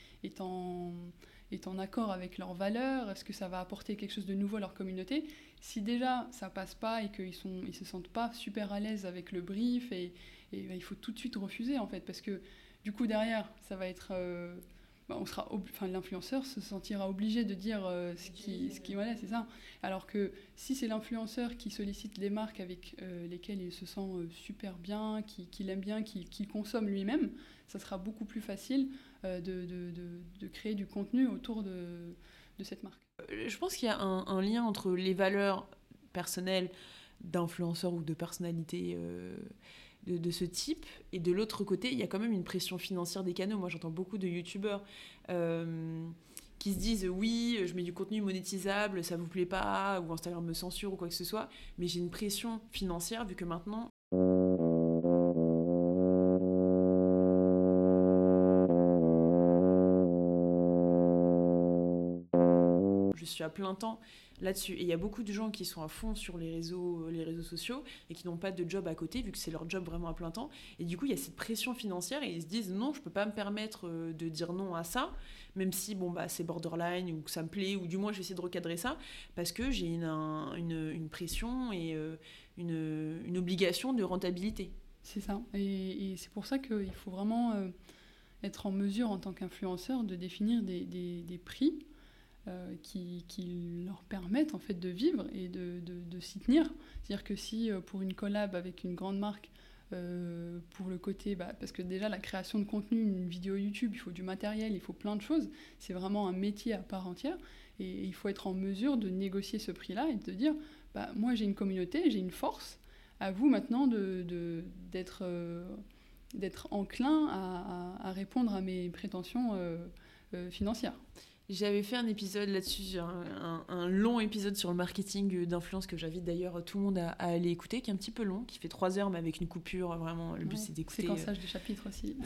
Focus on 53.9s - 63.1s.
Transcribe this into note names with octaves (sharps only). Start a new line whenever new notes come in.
F#2
E2
F2
E2
F2
F#2
F#2
F2
E2
F2
F#2
F2
F2
G2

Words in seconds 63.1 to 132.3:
je suis à plein temps là-dessus. Et il y a beaucoup de gens qui sont à fond sur les réseaux, les réseaux sociaux et qui n'ont pas de job à côté vu que c'est leur job vraiment à plein temps. Et du coup, il y a cette pression financière et ils se disent non, je peux pas me permettre euh, de dire non à ça, même si bon bah c'est borderline ou que ça me plaît ou du moins je vais essayer de recadrer ça parce que j'ai une, une, pression et euh, une, une, obligation de rentabilité. C'est ça. Et, c'est pour ça qu'il faut vraiment euh, être en mesure en tant qu'influenceur de définir des, des prix euh, qui, leur permettent en fait de vivre et de, s'y tenir. C'est-à-dire que si euh, pour une collab avec une grande marque, euh, pour le côté, bah, parce que déjà la création de contenu, une vidéo YouTube, il faut du matériel, il faut plein de choses, c'est vraiment un métier à part entière, et, il faut être en mesure de négocier ce prix-là et de dire, bah, moi j'ai une communauté, j'ai une force, à vous maintenant d'être enclin à, répondre à mes prétentions financières. J'avais fait un épisode là-dessus, un, un, un, long épisode sur le marketing d'influence que j'invite d'ailleurs tout le monde à, à, aller écouter, qui est un petit peu long, qui fait trois heures mais avec une coupure, vraiment, le but ouais, c'est d'écouter. Séquençage de chapitres aussi.